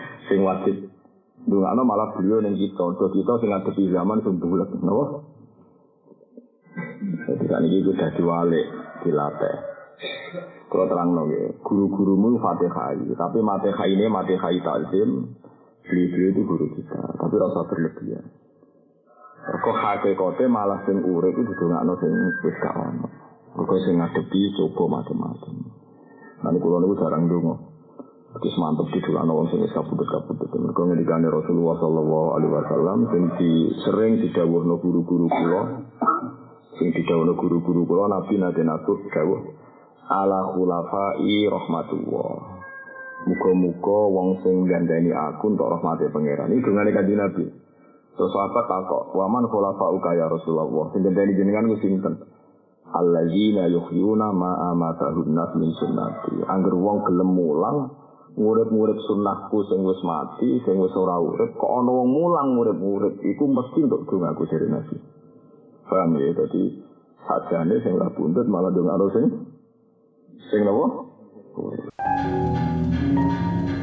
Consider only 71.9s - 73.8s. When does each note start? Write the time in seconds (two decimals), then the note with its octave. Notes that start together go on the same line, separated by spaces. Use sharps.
71.99 G5
72.05 F#1 G#5
72.23 E2 B2 F#3
72.43 E1
72.62 E2 B2
72.79 F2
72.98 C#3 E3 G3
73.17 A#1 A#5
73.36 G#2 F3
73.54 F#1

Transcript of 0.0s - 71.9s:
Sing wajib dungakno malah beliau ning kita, so kita sing ngadepi zaman sing bulet, napa? Jadi kan iki udah diwalik, dilatih. Kalau terang nggih, guru-gurumu Fatihah, tapi Fatihah ini Fatihah takzim, beliau itu guru kita, tapi rasa berlebihan. Kok hakikate malah sing urip itu didongakno sing wis gak ono. Mergo sing ngadepi coba macam-macam. Nanti kula niku jarang donga. Terus mantep didongakno wong sing wis kabudut-kabudut. Mergo ngendikane Rasulullah sallallahu alaihi wasallam sing di sering didhawuhno guru-guru kula. Sing didhawuhno guru-guru kula Nabi nate nasuk dawuh ala khulafai rahmatullah. Muga-muga wong sing gandani aku untuk rahmati pangeran. Ini dongane kanjeng Nabi. Terus sahabat takok, waman khulafa'uka ya Rasulullah. Sing gendeni jenengan ku sinten? Alladzina yuhyuna ma amatahun nas min sunnati. Angger wong gelem mulang ngurip-ngurip sunnahku sing wis mati, sing wis ora urip, kok ana wong mulang ngurip-ngurip iku mesti untuk dongaku dari Nabi. Paham ya? Jadi sajane sing ora buntut malah dongakno sing sing napa?